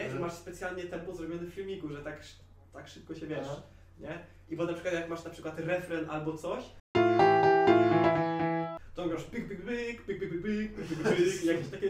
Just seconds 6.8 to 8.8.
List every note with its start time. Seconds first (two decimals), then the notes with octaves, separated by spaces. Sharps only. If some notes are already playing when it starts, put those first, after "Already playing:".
6.95 A2 F4
7.19 E3 G4
7.43 E3 G4
7.67 A2 F4
7.91 E3
8.04 E4
8.15 E3
8.39 E3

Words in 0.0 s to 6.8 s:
I Mhm. masz specjalnie tempo zrobione w filmiku, że tak, sz- tak szybko się wiesz, Aha. nie? I bo na przykład jak masz na przykład refren albo coś,